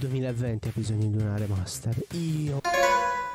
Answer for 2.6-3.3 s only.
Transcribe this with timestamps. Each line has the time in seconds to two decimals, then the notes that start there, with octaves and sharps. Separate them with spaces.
2.65 F4
2.74 C#5
2.83 B4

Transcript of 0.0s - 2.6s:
2020 ha bisogno di una remaster. Io ho